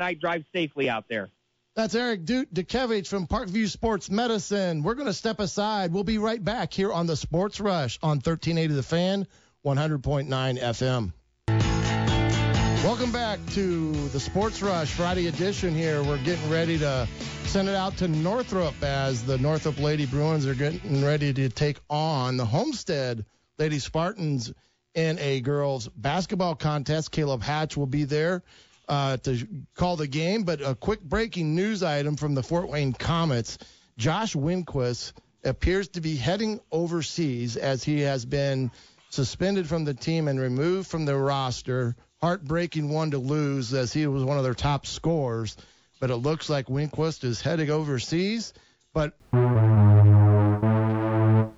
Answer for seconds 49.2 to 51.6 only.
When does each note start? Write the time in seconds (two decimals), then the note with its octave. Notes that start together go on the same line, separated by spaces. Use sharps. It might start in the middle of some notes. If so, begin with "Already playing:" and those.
49.33 B2
49.55 A2
49.77 G#2
50.62 A2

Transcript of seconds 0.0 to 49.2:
night drive safely out there That's Eric Duke Dukevich from Parkview Sports Medicine. We're going to step aside. We'll be right back here on the Sports Rush on 1380 The Fan, 100.9 FM. Welcome back to the Sports Rush Friday edition here. We're getting ready to send it out to Northrop as the Northrop Lady Bruins are getting ready to take on the Homestead Lady Spartans in a girls basketball contest. Caleb Hatch will be there uh, to call the game. But a quick breaking news item from the Fort Wayne Komets Josh Winquist appears to be heading overseas as he has been suspended from the team and removed from the roster. Heartbreaking one to lose as he was one of their top scorers. But it looks like Winquist is heading overseas. But